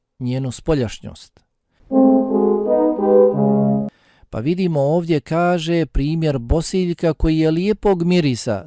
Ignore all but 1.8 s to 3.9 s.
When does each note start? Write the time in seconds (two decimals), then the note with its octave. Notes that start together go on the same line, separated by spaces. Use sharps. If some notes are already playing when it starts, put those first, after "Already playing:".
1.92 G#3 A3 C4
2.30 G#3 F#4 G#4 A4
2.67 B3 D#4
2.98 G#3 G4 B4
3.34 C#3 G#3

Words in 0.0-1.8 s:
njenu spoljašnjost.